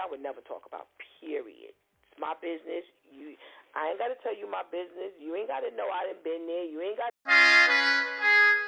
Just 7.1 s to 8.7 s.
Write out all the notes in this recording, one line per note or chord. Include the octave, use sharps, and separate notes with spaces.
C#4 F4 D#5 F5
C#4 B4
G#4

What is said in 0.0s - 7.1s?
I would never talk about. Period. It's my business. You, I ain't got to tell you my business. You ain't got to know I didn't been there. You ain't got